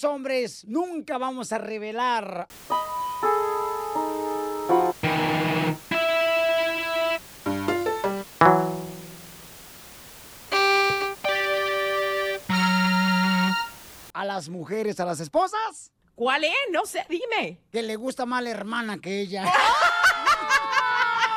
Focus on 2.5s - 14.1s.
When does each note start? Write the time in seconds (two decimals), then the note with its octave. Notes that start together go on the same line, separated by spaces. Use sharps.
2.70 D#5 B5
3.23 G#4 A4
3.95 D#4
4.69 F3 F#4 B5
5.04 D#3 E3
5.92 E4 E5
7.46 G2
7.68 F4
7.86 A4
8.04 G3
8.41 E3 F#3
10.52 G4
11.25 G4 D5 G5
12.50 F#3 A#5 F6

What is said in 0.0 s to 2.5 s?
hombres nunca vamos a revelar